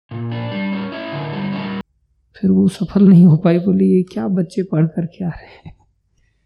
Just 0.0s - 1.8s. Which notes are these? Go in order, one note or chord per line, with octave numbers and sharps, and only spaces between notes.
A#2
D4
G3
C#4
E4
D3
G3
C#4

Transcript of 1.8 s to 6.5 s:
फिर वो सफल नहीं हो पाई बोली, ये क्या बच्चे पढ़ कर आ रहे हैं?